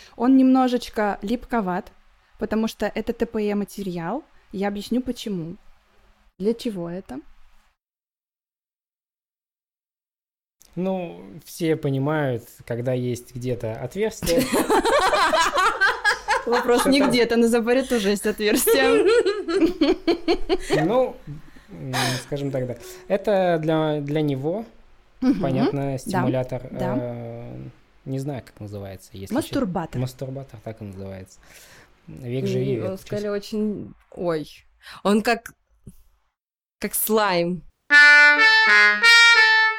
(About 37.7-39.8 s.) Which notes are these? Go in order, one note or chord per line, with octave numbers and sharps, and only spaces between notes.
D4
A4
G#3
A#4
A4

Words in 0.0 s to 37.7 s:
Он немножечко липковат, потому что это ТПЕ материал. Я объясню почему. Для чего это? Ну, все понимают, когда есть где-то отверстие. Вопрос не где-то, на заборе тоже есть отверстие. Ну, скажем так, да. Это для, для него, понятно, стимулятор. да. э, Не знаю, как называется. Если. Мастурбатор. Мастурбатор, так и называется. Век живи, сказали очень... Ой. Он как... Как слайм.